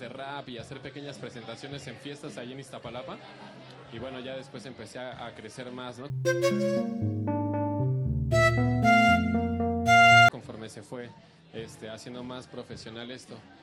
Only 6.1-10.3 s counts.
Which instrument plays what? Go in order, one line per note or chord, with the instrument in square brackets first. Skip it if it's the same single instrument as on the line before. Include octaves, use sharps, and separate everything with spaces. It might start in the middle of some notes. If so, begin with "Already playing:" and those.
Already playing: [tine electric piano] C3
[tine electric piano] F4 [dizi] C5
[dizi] C#5
[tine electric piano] G#3
[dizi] C#5
[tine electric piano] A#3
G#2
D4
D4
C3
D2
[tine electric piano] A#2 [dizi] E5
[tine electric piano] B3
[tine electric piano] A3 [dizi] F5
[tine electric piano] F2
A#3
A#3
[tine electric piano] A#2 [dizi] F5
[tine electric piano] A#2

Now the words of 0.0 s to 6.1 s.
de rap y a hacer pequeñas presentaciones en fiestas allí en Iztapalapa. Y bueno, ya después empecé a, a crecer más, ¿no?